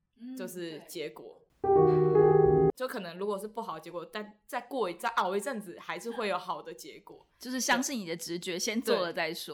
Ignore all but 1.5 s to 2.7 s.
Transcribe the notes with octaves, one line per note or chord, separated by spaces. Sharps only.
G4
D#3 F#4
D#3 G#4
G4
A1